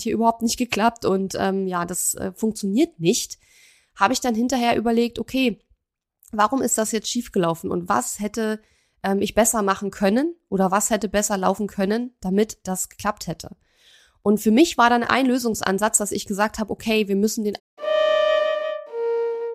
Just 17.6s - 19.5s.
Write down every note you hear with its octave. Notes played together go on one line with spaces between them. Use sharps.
D5 D#5
A#4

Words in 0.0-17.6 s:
hier überhaupt nicht geklappt und ähm, ja, das äh, funktioniert nicht, habe ich dann hinterher überlegt, okay, warum ist das jetzt schiefgelaufen und was hätte ähm, ich besser machen können oder was hätte besser laufen können, damit das geklappt hätte. Und für mich war dann ein Lösungsansatz, dass ich gesagt habe, okay, wir müssen den